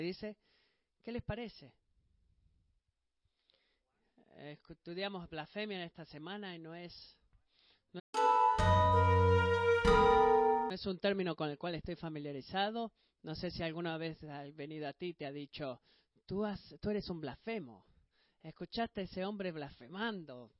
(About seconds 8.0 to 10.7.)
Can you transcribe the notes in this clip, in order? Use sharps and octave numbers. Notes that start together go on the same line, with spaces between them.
A4 B4
F#2 B4 D#5
A#4
B3 A4 G5 A#5 B5 D#6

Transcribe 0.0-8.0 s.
dice, ¿qué les parece? Estudiamos blasfemia en esta semana y no es, no